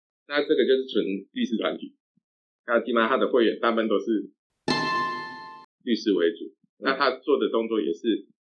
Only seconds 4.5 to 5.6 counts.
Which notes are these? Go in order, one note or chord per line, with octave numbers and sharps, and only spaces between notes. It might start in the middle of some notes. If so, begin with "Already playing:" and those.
A5 C6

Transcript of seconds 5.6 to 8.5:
律师为主。那他做的动作也是